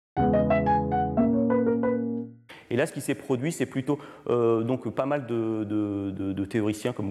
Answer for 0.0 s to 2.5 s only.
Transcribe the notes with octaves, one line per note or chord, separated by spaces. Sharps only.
E2 C#3 G#3 B3 F#5
D#5
E5
G#5
F#5
A#2 A#3 C#4 E5
C#5
B4
A#4
B4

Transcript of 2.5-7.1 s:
Et là, ce qui s'est produit, c'est plutôt euh, donc, pas mal de, théoriciens comme